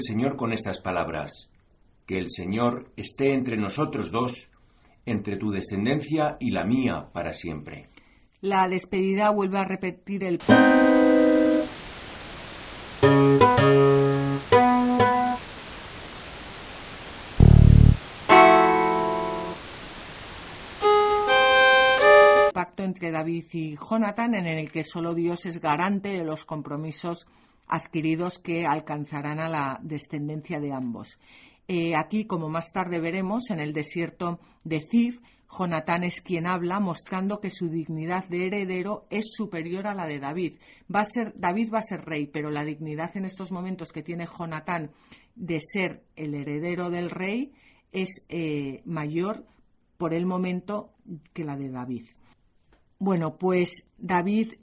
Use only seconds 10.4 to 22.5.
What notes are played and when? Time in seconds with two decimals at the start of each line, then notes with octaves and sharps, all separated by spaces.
10.49 B3 C4 D#4
13.03 C#3
13.41 B3
13.57 C#3
14.52 B3
15.00 B3
17.40 D1
18.29 F3 A3 E4 F#4
20.81 G#4
21.27 C5 G5
21.99 G#4 D5